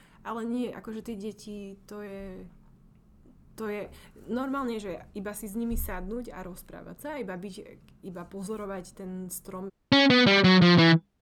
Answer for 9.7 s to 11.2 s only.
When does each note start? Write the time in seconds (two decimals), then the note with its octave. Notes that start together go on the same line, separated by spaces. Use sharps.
9.92 C#4
10.10 B3
10.27 G3
10.44 F#3
10.62 F3
10.78 E3